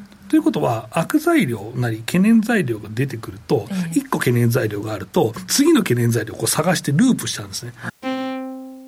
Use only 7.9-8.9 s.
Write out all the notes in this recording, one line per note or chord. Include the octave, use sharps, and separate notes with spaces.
C4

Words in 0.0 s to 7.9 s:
ということは、悪材料なり懸念材料が出てくると、1個懸念材料があると、次の懸念材料をこう探してループしちゃうんですね。